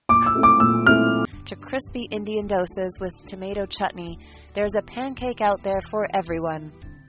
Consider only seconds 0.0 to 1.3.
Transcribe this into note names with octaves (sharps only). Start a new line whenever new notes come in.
A#2 D6
E6
A3 C4 E4
D6
A#2 E6
A3 C4 E4 F6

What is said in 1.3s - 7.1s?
to crispy Indian dosas with tomato chutney, there's a pancake out there for everyone.